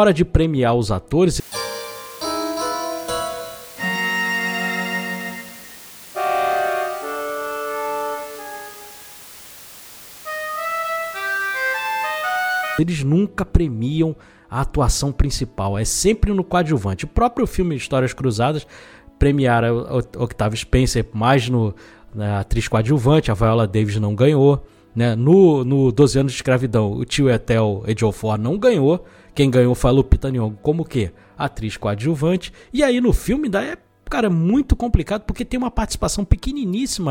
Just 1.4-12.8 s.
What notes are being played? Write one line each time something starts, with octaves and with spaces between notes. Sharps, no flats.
A#4 C5 D5 G#5 A5
D#4 E4 G#4
E4 F4 B4
B4 C#5 E5 F5 B5
F#3 A#3 F5 A#5 A#6
F#4 G4 D5 D#5 F5
D4 A4
G#4
D#5
E5
E5
G4
C5
A5
D#5
F#5
D#5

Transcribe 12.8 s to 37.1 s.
eles nunca premiam a atuação principal, é sempre no coadjuvante. O próprio filme Histórias Cruzadas premiaram Octavio Spencer mais no, né, atriz coadjuvante, a Viola Davis não ganhou. Né? No, no 12 anos de escravidão, o tio Etel Ejiofor não ganhou. Quem ganhou foi a Lupita Nyong'o como que? Atriz coadjuvante. E aí no filme da é cara, muito complicado porque tem uma participação pequeniníssima